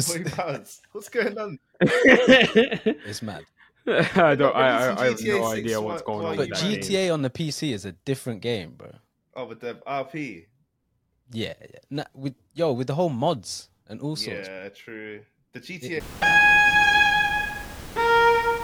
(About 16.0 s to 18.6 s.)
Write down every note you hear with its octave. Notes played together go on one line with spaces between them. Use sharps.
G#5
A#4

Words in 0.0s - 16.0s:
Forty pounds. What's going on? It's mad. I don't. I, I, I have no 6 idea what's going while on But you with that man. game. GTA on the PC is a different game, bro. Oh, with the RP. Yeah, yeah. Nah, with yo, with the whole mods and all sorts. Yeah, true. The GTA